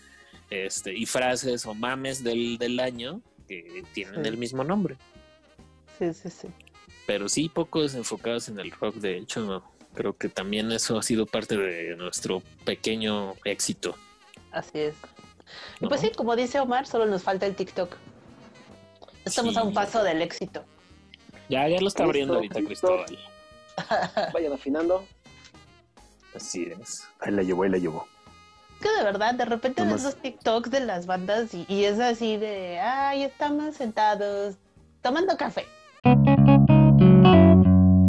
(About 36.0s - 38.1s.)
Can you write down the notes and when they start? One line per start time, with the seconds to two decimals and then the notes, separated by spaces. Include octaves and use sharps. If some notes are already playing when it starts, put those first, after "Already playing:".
36.06 C#2 B3
36.27 C#4
36.38 C#2
36.48 C#4
36.69 C#2 D#4
37.01 F#3
37.25 F#4
37.33 F#2 E4
37.65 F#2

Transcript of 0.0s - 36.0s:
este, y frases o mames del, del año que tienen Sí. el mismo nombre. sí, sí, sí. Pero sí, pocos enfocados en el rock, de hecho, creo que también eso ha sido parte de nuestro pequeño éxito. Así es. Y ¿no? pues sí, como dice Omar, solo nos falta el TikTok. Estamos Sí. a un paso del éxito. Ya, ya lo está abriendo ahorita. Cristóbal. Vayan afinando. Así es. Ahí la llevó, ahí la llevó. que de verdad, de repente ves los TikToks de las bandas y, y es así de, ay, estamos sentados tomando café.